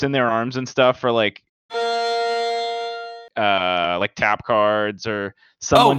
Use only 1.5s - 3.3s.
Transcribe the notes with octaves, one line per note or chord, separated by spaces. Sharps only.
A#4 F5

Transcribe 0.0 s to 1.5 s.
in their arms and stuff for like